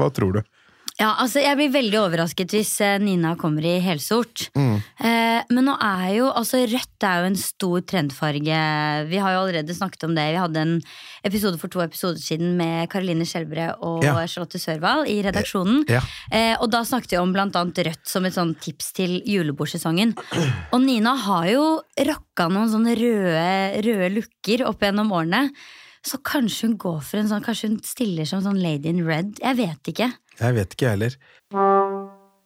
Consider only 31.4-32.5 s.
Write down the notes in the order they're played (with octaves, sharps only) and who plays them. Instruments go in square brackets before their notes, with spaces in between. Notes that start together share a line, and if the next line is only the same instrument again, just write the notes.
[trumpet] G3